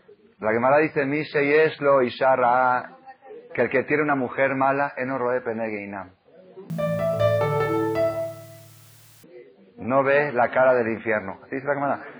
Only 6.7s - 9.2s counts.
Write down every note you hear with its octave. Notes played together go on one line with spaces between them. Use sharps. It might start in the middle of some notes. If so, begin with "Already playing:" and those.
Already playing: E3 A3
D5
A2
E5
A2
D5
D3 A4
A4
E4
E5